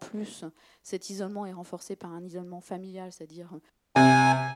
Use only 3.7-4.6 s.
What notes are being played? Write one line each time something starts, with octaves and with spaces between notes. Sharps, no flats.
C3 G#5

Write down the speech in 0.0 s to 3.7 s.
plus cet isolement est renforcé par un isolement familial, c'est-à-dire